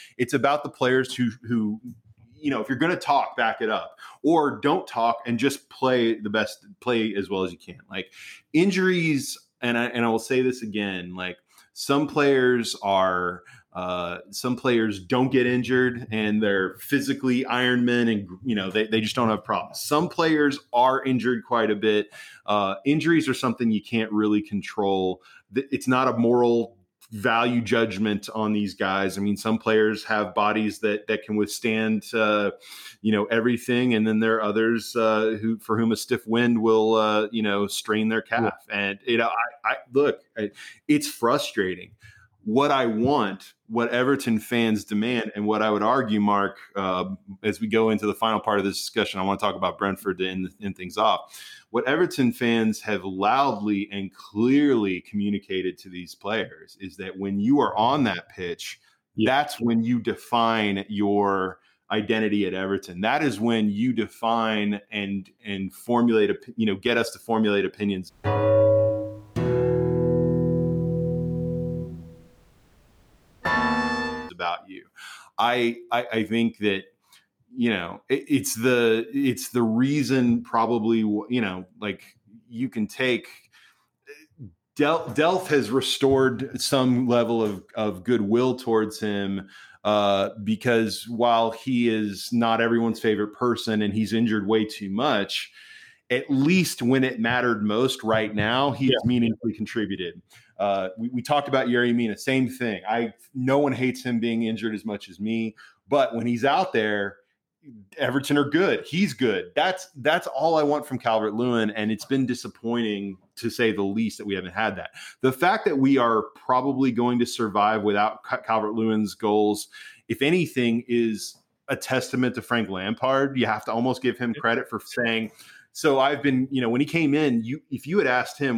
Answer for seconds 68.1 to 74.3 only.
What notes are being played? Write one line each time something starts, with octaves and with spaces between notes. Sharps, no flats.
G#2 C#4 B4
E2 B2 E3
D#2 A#3 B3 A5 B5 C#6 A6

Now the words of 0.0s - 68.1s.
It's about the players who who you know, if you're going to talk, back it up, or don't talk and just play the best, play as well as you can. Like injuries, and I and I will say this again, like some players are uh, some players don't get injured and they're physically Iron Men and you know they, they just don't have problems. Some players are injured quite a bit. Uh, injuries are something you can't really control. It's not a moral value judgment on these guys. I mean, some players have bodies that that can withstand, uh, you know, everything, and then there are others uh, who for whom a stiff wind will, uh, you know, strain their calf. Yeah. And you know, I, I look, I, it's frustrating. What I want, what Everton fans demand, and what I would argue, Mark, uh, as we go into the final part of this discussion, I want to talk about Brentford to end, end things off what Everton fans have loudly and clearly communicated to these players is that when you are on that pitch, yeah. that's when you define your identity at Everton. That is when you define and and formulate, you know, get us to formulate opinions